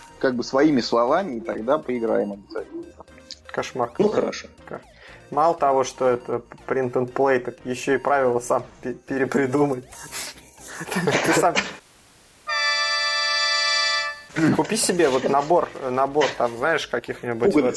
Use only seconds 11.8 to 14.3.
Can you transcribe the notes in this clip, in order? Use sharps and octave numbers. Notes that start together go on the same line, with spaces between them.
D5 E5 A5 D6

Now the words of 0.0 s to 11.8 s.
как бы своими словами, и тогда поиграем обязательно. Кошмар. Ну, хорошо. Мало того, что это print and play, так еще и правила сам пе- перепридумай. Ты сам